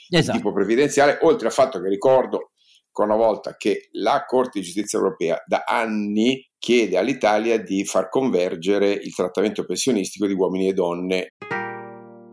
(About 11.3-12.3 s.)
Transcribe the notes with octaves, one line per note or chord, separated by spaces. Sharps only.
G#4
A#2 G3 A#3 G4 A#4